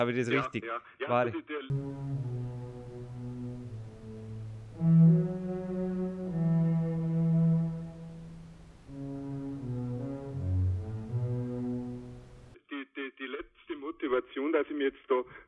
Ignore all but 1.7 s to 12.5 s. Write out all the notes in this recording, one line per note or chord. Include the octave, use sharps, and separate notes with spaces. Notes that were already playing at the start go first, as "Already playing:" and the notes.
Already playing: C#3
B2
B2
A2
E3
F#3
E3
E3
C#3
B2
C#3
F#2
A2
B2